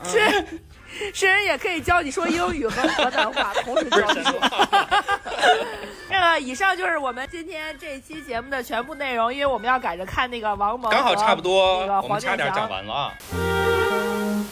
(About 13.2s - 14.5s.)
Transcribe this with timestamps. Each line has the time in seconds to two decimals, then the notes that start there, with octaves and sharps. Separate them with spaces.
13.32 F2 G4 A#4
13.90 G#3